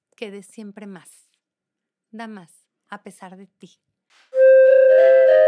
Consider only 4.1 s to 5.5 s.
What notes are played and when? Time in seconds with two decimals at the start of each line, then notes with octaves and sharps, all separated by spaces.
4.34 C5
4.65 C#5
4.89 D#5
4.96 E5
5.27 D#5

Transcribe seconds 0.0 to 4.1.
Que des siempre más. Da más, a pesar de ti.